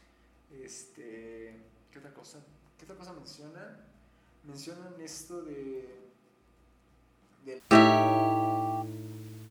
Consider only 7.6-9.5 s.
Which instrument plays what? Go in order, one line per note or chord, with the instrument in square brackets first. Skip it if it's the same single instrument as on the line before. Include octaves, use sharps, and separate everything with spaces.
[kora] A2 D#4 [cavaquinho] G4 C#5 E5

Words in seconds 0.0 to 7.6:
Este, ¿Qué otra cosa? ¿Qué otra cosa mencionan? Mencionan esto de de,